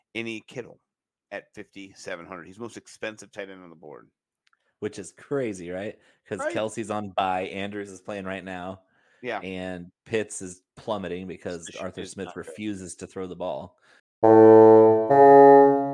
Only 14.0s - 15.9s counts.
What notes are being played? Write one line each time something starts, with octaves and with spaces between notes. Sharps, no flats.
A2
C#3